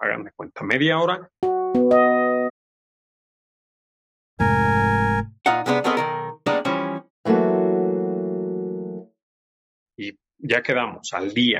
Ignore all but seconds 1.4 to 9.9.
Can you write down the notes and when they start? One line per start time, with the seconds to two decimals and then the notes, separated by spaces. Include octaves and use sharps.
1.43 F#4
1.75 B3
1.91 D#5
4.40 F1 G#2 A#4 G#5
5.46 A#2 D#4 F4 F5 F#5
5.66 C3 G#3 B3 C4 D4
5.84 A3 B3 C4 G#4 A#4 D#5
5.97 B1 D#3 A#4
6.46 G3 G#3 A#3 B3 D4 D#4
6.65 E3 F3 G3 C#4
7.25 E3 F#3 A3 A#3 F#4